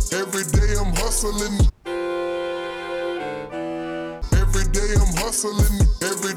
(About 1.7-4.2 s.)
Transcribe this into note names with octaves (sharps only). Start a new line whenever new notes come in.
F3 F4 G4 B4 C5
G#2 D3 F#4 A#4 C5 F#5
E3 B3 D5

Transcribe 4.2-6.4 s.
every day I'm hustling, every